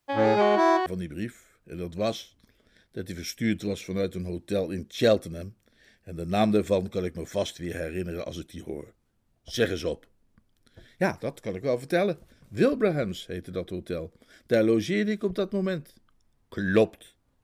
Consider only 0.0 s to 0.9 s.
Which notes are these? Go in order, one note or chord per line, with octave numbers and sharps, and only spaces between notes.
C#4
A2
G#4
G#3
F#4
E4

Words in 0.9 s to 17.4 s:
van die brief. En dat was dat hij verstuurd was vanuit een hotel in Cheltenham. En de naam daarvan kan ik me vast weer herinneren als ik die hoor. Zeg eens op. Ja, dat kan ik wel vertellen. Wilbrahams heette dat hotel. Daar logeerde ik op dat moment. Klopt,